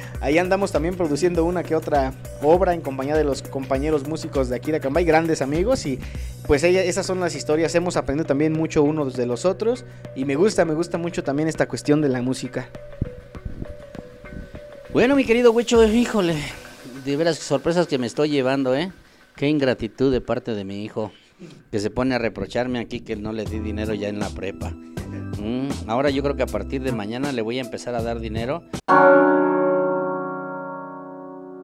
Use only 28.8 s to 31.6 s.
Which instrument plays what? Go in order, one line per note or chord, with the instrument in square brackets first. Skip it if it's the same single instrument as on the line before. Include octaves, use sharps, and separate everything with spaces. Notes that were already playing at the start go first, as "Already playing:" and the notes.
[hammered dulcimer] D#3 F#3 C#4 D4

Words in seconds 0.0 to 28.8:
Ahí andamos también produciendo una que otra obra en compañía de los compañeros músicos de aquí de Acambay, grandes amigos. Y pues ella, esas son las historias, hemos aprendido también mucho unos de los otros. Y me gusta, me gusta mucho también esta cuestión de la música. Bueno, mi querido Huicho, híjole, de veras sorpresas que me estoy llevando, ¿eh? Qué ingratitud de parte de mi hijo, que se pone a reprocharme aquí que no le di dinero ya en la prepa. Mm, ahora yo creo que a partir de mañana le voy a empezar a dar dinero